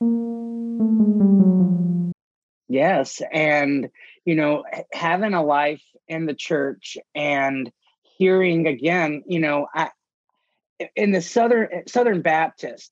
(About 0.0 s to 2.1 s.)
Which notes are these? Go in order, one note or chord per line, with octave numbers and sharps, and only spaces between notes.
A#3
A3
G#3
G3
F#3
F3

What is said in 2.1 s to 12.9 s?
Yes. And, you know, having a life in the church and hearing again, you know, I, in the Southern eh, Southern Baptist,